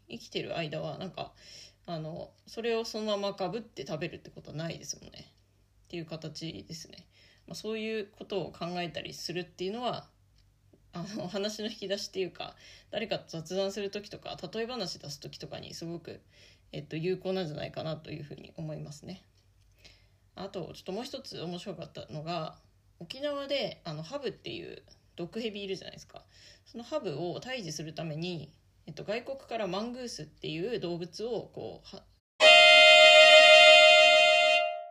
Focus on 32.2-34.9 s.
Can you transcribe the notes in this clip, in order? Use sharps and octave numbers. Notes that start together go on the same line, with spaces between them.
D#5 F5